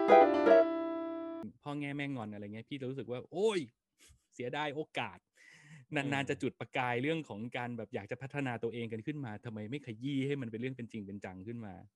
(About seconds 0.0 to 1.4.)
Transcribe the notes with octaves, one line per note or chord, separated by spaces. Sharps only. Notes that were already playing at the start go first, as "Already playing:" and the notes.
Already playing: E4 G4
F4 G#4 B4 E5 G5
D4
D4
E4 A#4 C#5 E5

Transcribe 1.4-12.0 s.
พ่อแง่แม่งอนอะไรเงี้ยพี่จะรู้สึกว่า โอ้ยเสียดายโอกาสนานๆจะจุดประกายเรื่องของการแบบอยากจะพัฒนาตัวเองกันขึ้นมาทำไมไม่ขยี้ให้มันเป็นเรื่องเป็นจริงเป็นจังขึ้นมา